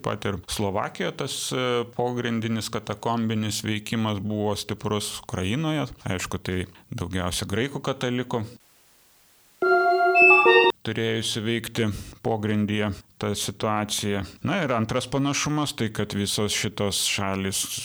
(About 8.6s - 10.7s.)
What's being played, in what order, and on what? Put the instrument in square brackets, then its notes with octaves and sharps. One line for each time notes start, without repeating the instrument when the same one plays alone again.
[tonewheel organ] F#4 F5 [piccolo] F6
[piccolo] E7
[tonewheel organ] G#5 D6
[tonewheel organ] F#4 A#4 [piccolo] A#5